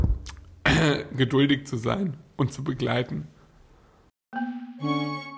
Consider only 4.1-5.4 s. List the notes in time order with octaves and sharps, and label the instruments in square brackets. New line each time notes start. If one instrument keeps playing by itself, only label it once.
[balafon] A#3 B3
[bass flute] D3 [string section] C#4 C#6